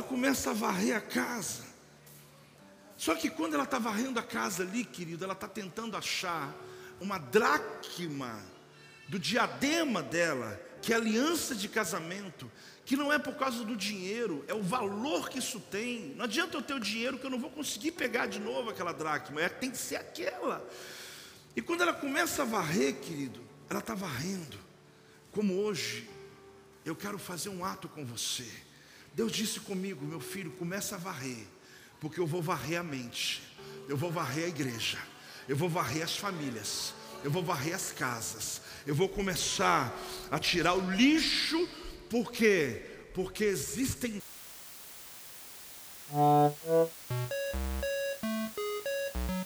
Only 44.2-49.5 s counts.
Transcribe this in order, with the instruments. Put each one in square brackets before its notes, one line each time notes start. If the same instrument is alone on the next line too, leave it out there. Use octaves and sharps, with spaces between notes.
[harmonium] D3
E3
[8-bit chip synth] B2
C#5
C2
C#5
A3
G#4
C#5
B1
F#3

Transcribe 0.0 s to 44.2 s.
começa a varrer a casa. Só que quando ela está varrendo a casa ali, querido, ela está tentando achar uma dracma do diadema dela, que é aliança de casamento, que não é por causa do dinheiro, é o valor que isso tem. Não adianta eu ter o dinheiro que eu não vou conseguir pegar de novo aquela dracma, é, tem que ser aquela. E quando ela começa a varrer, querido, ela está varrendo, como hoje, eu quero fazer um ato com você. Deus disse comigo, meu filho, começa a varrer, porque eu vou varrer a mente, eu vou varrer a igreja, eu vou varrer as famílias, eu vou varrer as casas, eu vou começar a tirar o lixo por quê? Porque existem